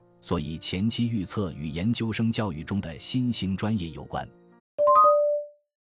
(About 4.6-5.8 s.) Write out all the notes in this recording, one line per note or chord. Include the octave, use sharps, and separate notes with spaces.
D5
C6
D#6
D5